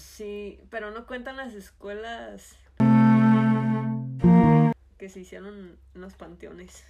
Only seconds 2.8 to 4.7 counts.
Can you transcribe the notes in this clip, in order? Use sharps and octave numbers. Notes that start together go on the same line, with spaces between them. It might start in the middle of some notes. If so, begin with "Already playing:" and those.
Already playing: C3 A3
F3 A#3
D#3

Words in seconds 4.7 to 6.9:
que se hicieron en los panteones.